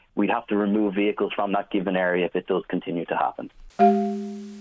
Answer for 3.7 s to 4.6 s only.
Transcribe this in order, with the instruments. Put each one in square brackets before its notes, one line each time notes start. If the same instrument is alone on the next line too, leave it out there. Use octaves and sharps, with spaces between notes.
[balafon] G#3 G4 F5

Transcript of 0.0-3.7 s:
we'd have to remove vehicles from that given area if it does continue to happen.